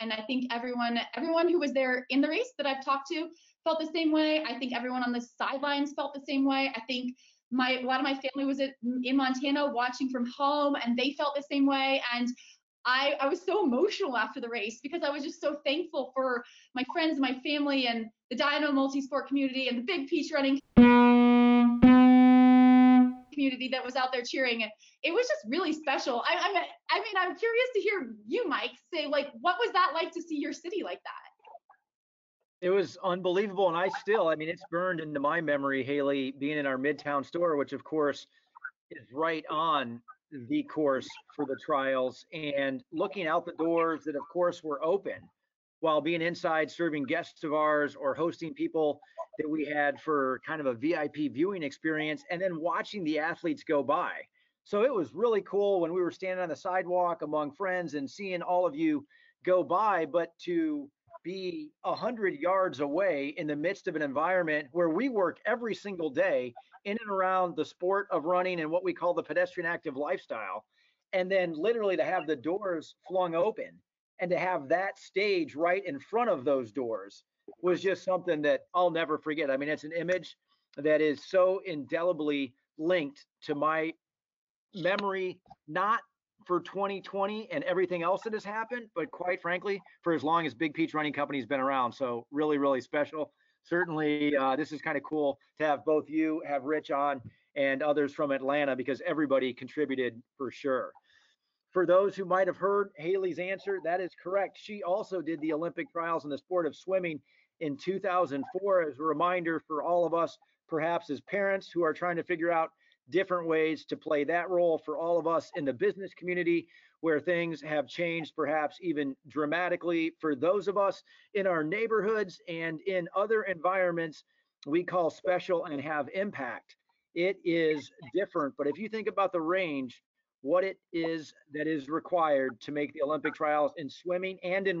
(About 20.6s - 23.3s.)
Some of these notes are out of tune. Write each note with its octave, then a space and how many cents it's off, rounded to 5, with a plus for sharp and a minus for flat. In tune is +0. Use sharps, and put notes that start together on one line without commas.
B3 -35
B3 +45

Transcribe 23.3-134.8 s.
community that was out there cheering. And it was just really special. I, I, mean, I mean, I'm curious to hear you, Mike, say like, what was that like to see your city like that? It was unbelievable. And I still, I mean, it's burned into my memory, Haley, being in our Midtown store, which of course is right on the course for the trials and looking out the doors that of course were open while being inside serving guests of ours or hosting people that we had for kind of a VIP viewing experience and then watching the athletes go by. So it was really cool when we were standing on the sidewalk among friends and seeing all of you go by, but to be a hundred yards away in the midst of an environment where we work every single day in and around the sport of running and what we call the pedestrian active lifestyle, and then literally to have the doors flung open and to have that stage right in front of those doors was just something that I'll never forget. I mean, it's an image that is so indelibly linked to my memory, not for 2020 and everything else that has happened, but quite frankly, for as long as Big Peach Running Company has been around. So really, really special. Certainly, uh, this is kind of cool to have both you, have Rich on, and others from Atlanta because everybody contributed for sure. For those who might have heard Haley's answer, that is correct. She also did the Olympic trials in the sport of swimming in 2004 as a reminder for all of us, perhaps as parents who are trying to figure out different ways to play that role for all of us in the business community where things have changed perhaps even dramatically for those of us in our neighborhoods and in other environments we call special and have impact. It is different, but if you think about the range, what it is that is required to make the Olympic trials in swimming and in